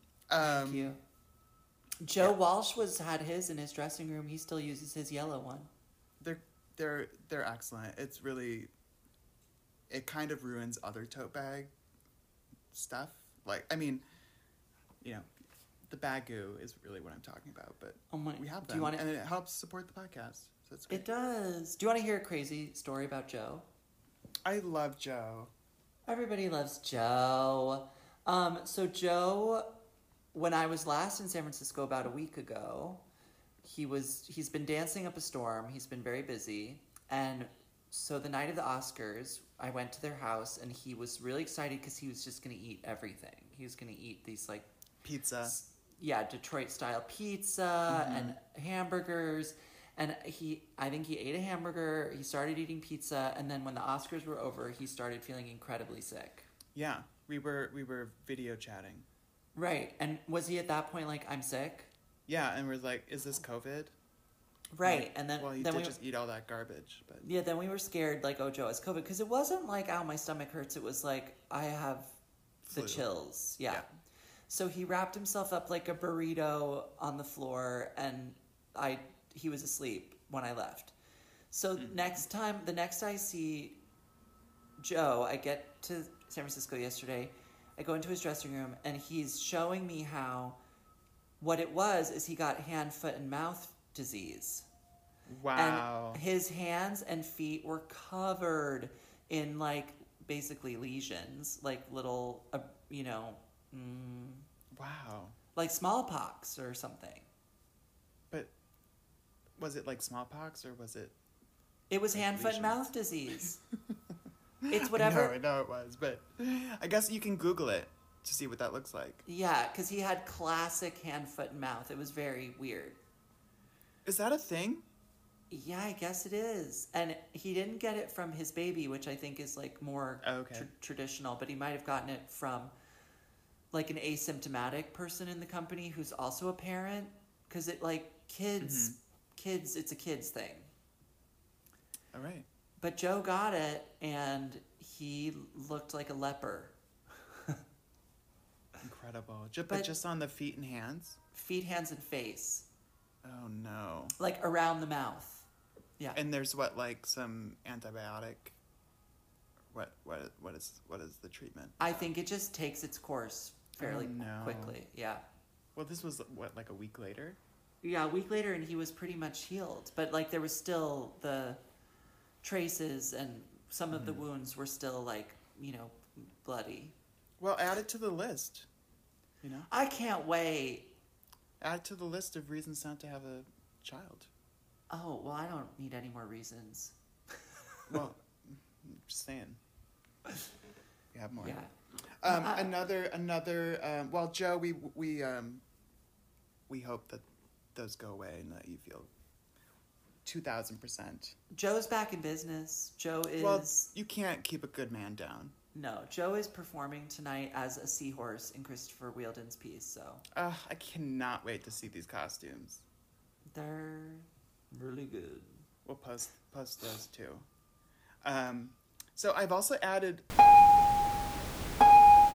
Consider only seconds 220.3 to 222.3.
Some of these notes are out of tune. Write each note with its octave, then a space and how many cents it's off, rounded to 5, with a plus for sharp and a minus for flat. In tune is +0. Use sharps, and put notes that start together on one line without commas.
G#5 -25
G#5 -15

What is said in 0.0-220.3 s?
Um, Thank you. Joe Walsh was had his in his dressing room. He still uses his yellow one. they're they're they're excellent. It's really it kind of ruins other tote bag stuff. Like I mean, you know, the Baggu is really what I'm talking about, but Oh my- we have do you wanna- and it helps support the podcast. It's great. It does. Do you want to hear a crazy story about Joe? I love Joe. Everybody loves Joe. Um, so Joe, when I was last in San Francisco about a week ago, he was he's been dancing up a storm. He's been very busy, and so the night of the Oscars, I went to their house, and he was really excited because he was just going to eat everything. He was going to eat these like Pizza. yeah, Detroit style pizza and hamburgers. And he, I think he ate a hamburger. He started eating pizza, and then when the Oscars were over, he started feeling incredibly sick. Yeah, we were we were video chatting. Right. And was he at that point like, I'm sick? Yeah, and we're like, is this COVID? Right. And then, well, he then did we, just eat all that garbage, but yeah, then we were scared like, oh, Joe has COVID because it wasn't like, oh, my stomach hurts. It was like, I have the Flu. chills. Yeah. Yeah. So he wrapped himself up like a burrito on the floor, and I he was asleep when I left. So Mm-hmm. next time, the next I see Joe, I get to San Francisco yesterday. I go into his dressing room, and he's showing me how what it was is he got hand, foot, and mouth disease. Wow. And his hands and feet were covered in like basically lesions, like little, uh, you know, mm, wow. like smallpox or something. Was it like smallpox or was it? It was hand, foot, and mouth disease. it's whatever. No, I know it was, but I guess you can Google it to see what that looks like. Yeah, because he had classic hand, foot, and mouth. It was very weird. Is that a thing? Yeah, I guess it is. And he didn't get it from his baby, which I think is like more Oh, okay. tr- traditional, but he might have gotten it from like an asymptomatic person in the company who's also a parent. Because it, like, kids, Mm-hmm. Kids, it's a kids thing. All right. But Joe got it and he looked like a leper. Incredible. Just, But- but just on the feet and hands? Feet, hands, and face. Oh no. Like around the mouth. Yeah. And there's what like some antibiotic what what what is what is the treatment? I think it just takes its course fairly Oh, no. quickly. Yeah. Well, this was what like a week later. Yeah, a week later, and he was pretty much healed. But like, there was still the traces, and some of the Mm-hmm. wounds were still like, you know, bloody. Well, add it to the list. You know? I can't wait. Add it to the list of reasons not to have a child. Oh well, I don't need any more reasons. Well, I'm just saying. You have more. Yeah. Um, Uh, another another. Um, well, Joe, we we um, we hope that those go away and that you feel two thousand percent. Joe's back in business. Joe is Well, you can't keep a good man down. no. Joe is performing tonight as a seahorse in Christopher Wheeldon's piece. So Uh, I cannot wait to see these costumes. they're really good. We'll post post those too. Um, so I've also added.